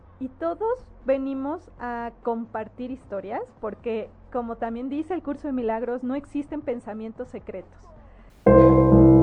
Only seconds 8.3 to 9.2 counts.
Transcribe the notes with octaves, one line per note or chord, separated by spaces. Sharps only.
C2 C5
B4
C5
C2 B4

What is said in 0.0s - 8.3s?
y todos venimos a compartir historias porque, como también dice el curso de milagros, no existen pensamientos secretos.